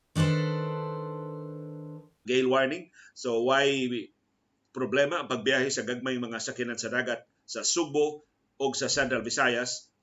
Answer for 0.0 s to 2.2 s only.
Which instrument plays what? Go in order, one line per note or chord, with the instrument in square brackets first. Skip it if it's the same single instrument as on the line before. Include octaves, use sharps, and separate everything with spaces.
[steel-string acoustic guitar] D#3 D4 A4 B4 C5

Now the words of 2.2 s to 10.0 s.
gale warning. So why problema ang pagbiyahe sa gagmay mga sakinan sa dagat sa Subo o sa Central Visayas